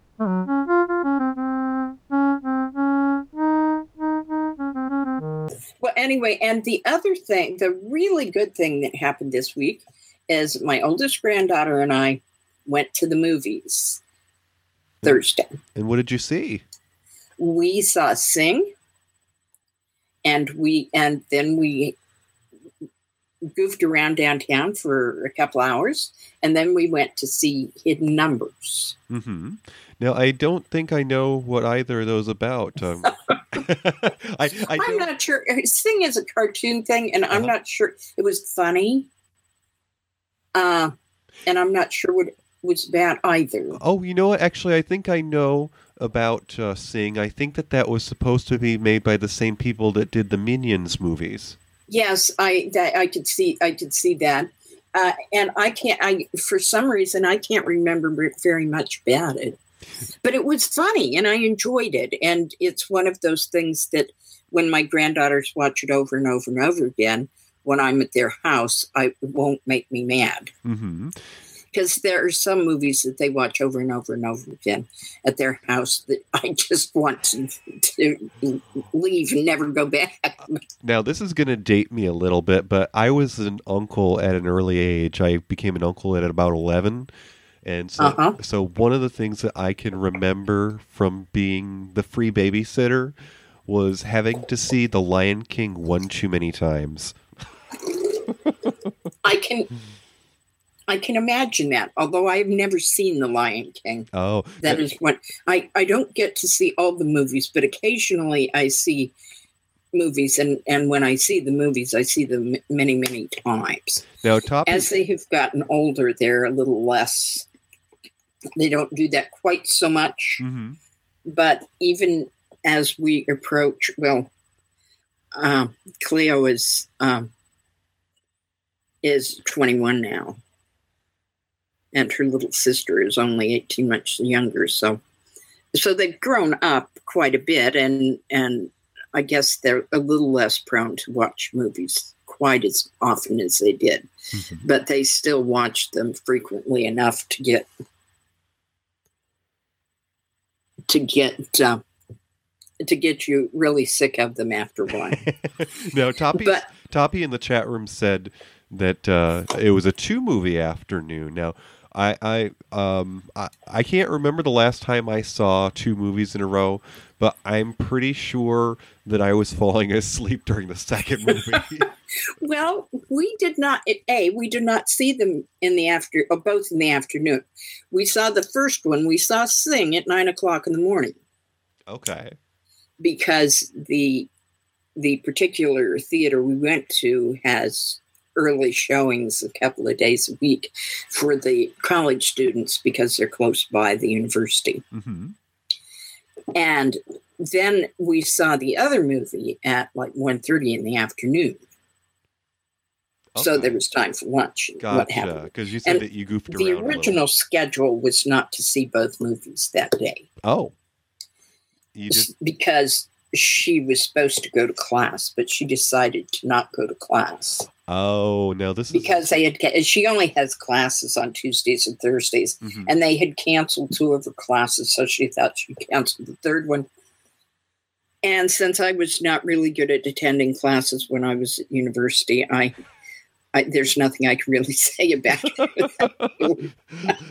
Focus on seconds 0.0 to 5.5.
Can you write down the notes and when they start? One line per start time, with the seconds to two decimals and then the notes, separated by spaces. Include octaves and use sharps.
0.20 A3
0.27 F#3
0.47 C#4
0.68 F4
0.89 F4
1.04 C#4
1.19 C4
1.35 C4
2.12 C#4
2.43 C4
2.74 C#4
3.35 D#4
3.97 D#4
4.28 D#4
4.59 C#4
4.75 C4
4.90 C#4
5.05 C4
5.21 D#3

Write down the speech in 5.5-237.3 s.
Well, anyway, and the other thing, the really good thing that happened this week is my oldest granddaughter and I went to the movies Thursday. And what did you see? we saw Sing, and we and then we goofed around downtown for a couple hours, and then we went to see Hidden Numbers. mm-hmm. Now, I don't think I know what either of those about. Um, I, I I'm don't, not sure. Sing is a cartoon thing, and I'm Uh-huh. not sure it was funny. Uh, and I'm not sure what was about either. Oh, you know what? Actually, I think I know about uh, Sing. I think that that was supposed to be made by the same people that did the Minions movies. Yes, I that I could see I could see that, uh, and I can't. I for some reason I can't remember very much about it, but it was funny and I enjoyed it. And it's one of those things that when my granddaughters watch it over and over and over again, when I'm at their house, I it won't make me mad hmm because there are some movies that they watch over and over and over again at their house that I just want to, to leave and never go back. Now, this is going to date me a little bit, but I was an uncle at an early age. I became an uncle at about 11. And so, Uh-huh. so one of the things that I can remember from being the free babysitter was having to see The Lion King one too many times. I can I can imagine that. Although I have never seen The Lion King. Oh, That is what I, I don't get to see all the movies, but occasionally I see movies and, and when I see the movies I see them many, many times. now Toppy. As they have gotten older, they're a little less they don't do that quite so much. Mhm. But even as we approach well um, Cleo is um, is 21 now and her little sister is only 18 months younger so so they've grown up quite a bit and and i guess they're a little less prone to watch movies quite as often as they did Mhm. but they still watch them frequently enough to get to get uh, to get you really sick of them after while now Toppy but Toppy in the chat room said that uh, it was a two movie afternoon. Now, I I um I, I can't remember the last time I saw two movies in a row, but I'm pretty sure that I was falling asleep during the second movie. Well, we did not. A, we did not see them in the after, or both in the afternoon. We saw the first one. We saw Sing at nine o'clock in the morning okay. because the the particular theater we went to has early showings a couple of days a week for the college students because they're close by the university. hmm And then we saw the other movie at like 1.30 in the afternoon. So there was time for lunch. What Gotcha. happened? Because you said And that you goofed around. The a little. original schedule was not to see both movies that day Oh. You just because she was supposed to go to class, but she decided to not go to class oh no this is because they had. She only has classes on Tuesdays and Thursdays, Mhm. and they had canceled two of her classes, so she thought she canceled the third one. And since I was not really good at attending classes when I was at university, I, I there's nothing I can really say about it.